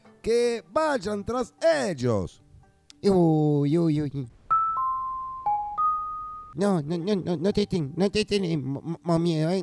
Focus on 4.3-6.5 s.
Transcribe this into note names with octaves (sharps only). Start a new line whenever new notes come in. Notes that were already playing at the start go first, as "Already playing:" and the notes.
E6
C6
G#5
D#6